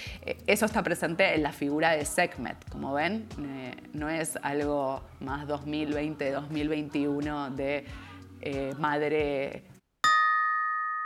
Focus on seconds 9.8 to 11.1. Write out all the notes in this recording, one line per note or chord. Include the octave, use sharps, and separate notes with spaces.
D#6 A6 A#6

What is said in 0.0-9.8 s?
Eh, eso está presente en la figura de Sekhmet, como ven, eh, no es algo más 2020-2021 de madre